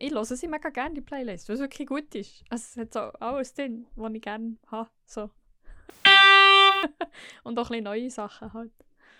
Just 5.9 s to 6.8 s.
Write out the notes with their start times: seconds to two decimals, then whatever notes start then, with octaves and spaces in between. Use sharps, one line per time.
6.06 G4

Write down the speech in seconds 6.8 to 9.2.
Und auch ein bisschen neue Sachen halt.